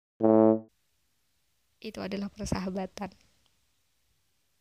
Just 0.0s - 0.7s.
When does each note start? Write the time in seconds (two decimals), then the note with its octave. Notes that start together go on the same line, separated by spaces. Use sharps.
0.21 A2